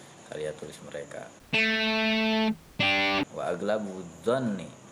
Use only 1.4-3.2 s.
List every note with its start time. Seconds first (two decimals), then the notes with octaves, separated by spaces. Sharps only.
1.54 A3
2.80 D4 G4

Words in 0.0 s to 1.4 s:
karya tulis mereka.